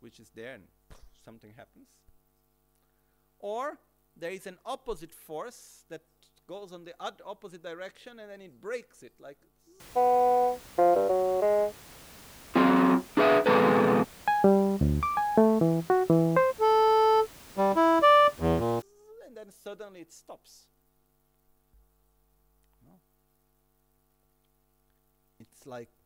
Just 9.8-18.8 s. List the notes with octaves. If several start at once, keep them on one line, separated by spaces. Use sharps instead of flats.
B3
F3
G2
F#3
G#3
F#3 C4 F4
D4 G#4 B4 E5
F2 B2 D#3 G#3 A4 B4
G#5
G3
D2
D6
G#5
A3
E3
F#4
E3
C5
A4
G3
E4
D5
E2
A#2